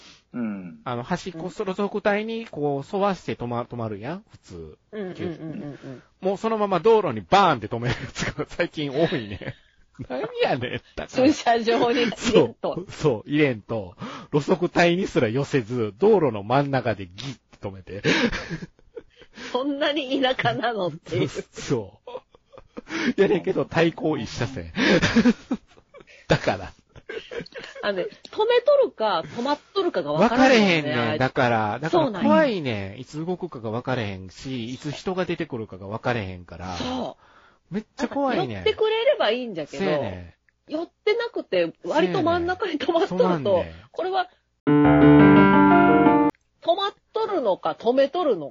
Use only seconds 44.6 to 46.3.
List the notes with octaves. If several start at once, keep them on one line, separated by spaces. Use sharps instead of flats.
D3
D2
D3
G3
G3
D4
F4
D#3
D4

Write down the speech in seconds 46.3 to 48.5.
止まっとるのか、止めとるのん。